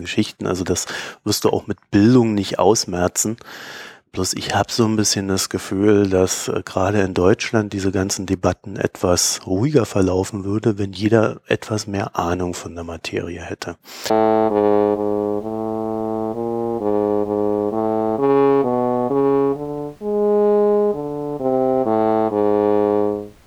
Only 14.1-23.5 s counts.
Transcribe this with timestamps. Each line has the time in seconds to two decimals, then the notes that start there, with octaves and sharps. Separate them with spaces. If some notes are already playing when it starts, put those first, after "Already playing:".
Already playing: A2
14.50 G#2
14.96 G#2
15.42 A2
16.34 A#2
16.80 G#2
17.26 G#2
17.72 A2
18.18 C#3
18.64 B2
19.10 C#3
19.56 D3
20.02 G#3
20.94 D3
21.40 C3
21.85 A2
22.31 G#2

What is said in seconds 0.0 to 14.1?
Geschichten. Also das wirst du auch mit Bildung nicht ausmerzen. Bloß ich habe so ein bisschen das Gefühl, dass äh, gerade in Deutschland diese ganzen Debatten etwas ruhiger verlaufen würde, wenn jeder etwas mehr Ahnung von der Materie hätte.